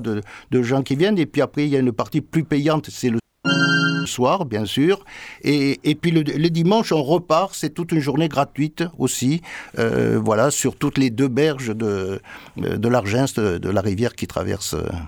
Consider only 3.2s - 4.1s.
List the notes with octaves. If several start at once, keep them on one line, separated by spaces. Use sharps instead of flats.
C#3 E3 F#3 F6 G6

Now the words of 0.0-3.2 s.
de, gens qui viennent, et puis après il y a une partie plus payante, c'est le